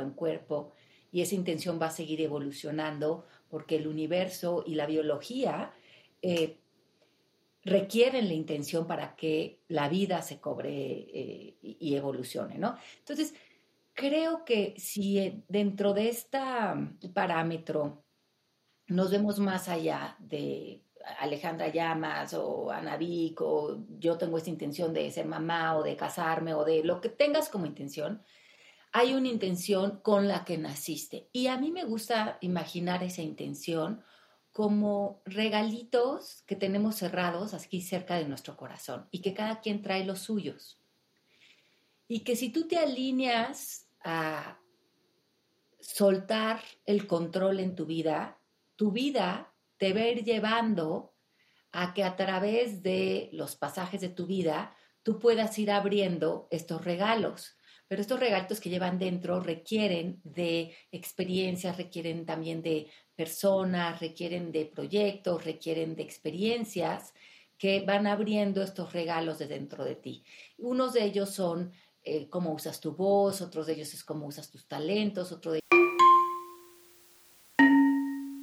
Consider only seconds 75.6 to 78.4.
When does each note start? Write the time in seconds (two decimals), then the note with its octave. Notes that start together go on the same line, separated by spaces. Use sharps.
75.72 F4
75.99 C6
77.59 C#4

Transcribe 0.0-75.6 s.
en cuerpo y esa intención va a seguir evolucionando porque el universo y la biología eh, requieren la intención para que la vida se cobre eh, y evolucione, ¿no? Entonces, creo que si eh, dentro de este parámetro nos vemos más allá de Alejandra Llamas o Ana Vic o yo tengo esta intención de ser mamá o de casarme o de lo que tengas como intención, hay una intención con la que naciste. Y a mí me gusta imaginar esa intención como regalitos que tenemos cerrados aquí cerca de nuestro corazón y que cada quien trae los suyos. Y que si tú te alineas a soltar el control en tu vida, tu vida te va a ir llevando a que a través de los pasajes de tu vida tú puedas ir abriendo estos regalos. Pero estos regalos que llevan dentro requieren de experiencias, requieren también de personas, requieren de proyectos, requieren de experiencias que van abriendo estos regalos de dentro de ti. Unos de ellos son eh, cómo usas tu voz, otros de ellos es cómo usas tus talentos, otro de